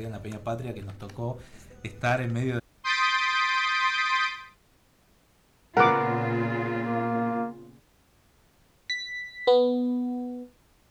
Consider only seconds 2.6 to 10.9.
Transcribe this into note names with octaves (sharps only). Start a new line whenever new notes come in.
C6 D#6 G6 A6 B6 D7
A#2 C#3 B3 F4 A#4 F#5 D6
A#3
B6
B3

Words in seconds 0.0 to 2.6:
día en la Peña Patria, que nos tocó estar en medio